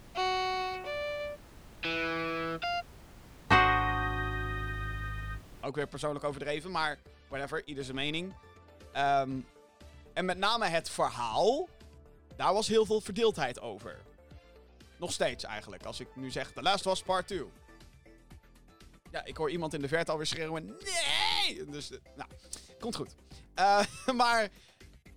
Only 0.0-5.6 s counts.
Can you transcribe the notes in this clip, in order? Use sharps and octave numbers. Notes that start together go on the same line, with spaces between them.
F#4
D5
E3
F5
G#1 D4 F#4 C5 D#6 G6 A#6